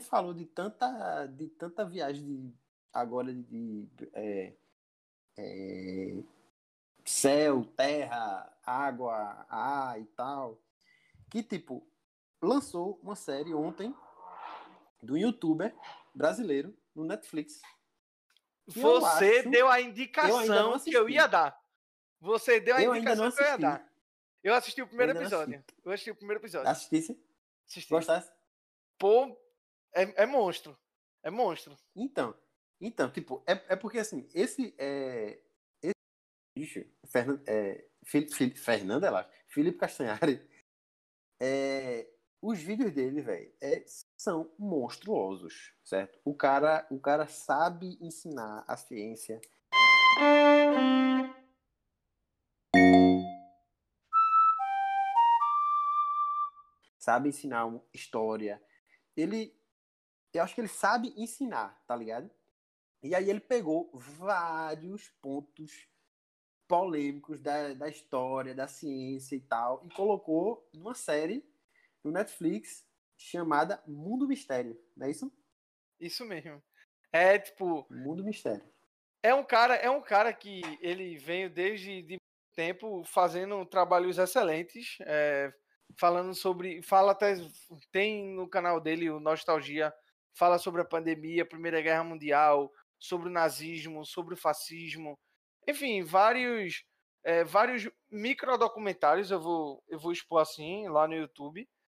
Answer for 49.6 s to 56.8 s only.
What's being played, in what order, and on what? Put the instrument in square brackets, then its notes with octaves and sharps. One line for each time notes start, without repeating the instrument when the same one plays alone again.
[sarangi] C6
D4
C4
[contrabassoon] F#2 [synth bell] F5 A#6 C#7
[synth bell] F5
[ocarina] E6
G5
A#5
D6